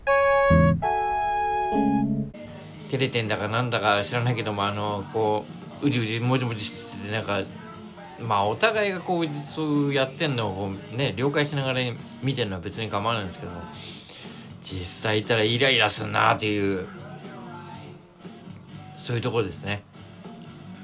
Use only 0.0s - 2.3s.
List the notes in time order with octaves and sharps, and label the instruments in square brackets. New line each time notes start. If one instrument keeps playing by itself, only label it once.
[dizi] C#5 [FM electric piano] G#5
[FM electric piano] E2 G#2 C#3
[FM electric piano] F#4 A4 E5 [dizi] G#5
[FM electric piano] C#3 G#3 A3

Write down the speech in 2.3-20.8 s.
照れてんだかなんだか知らないけどもあのこううじうじもじもじしててなんかまあお互いがこうそうやってんのをね了解しながら見てるのは別に構わないんですけど実際いたらイライラすんなっていうそういうところですね。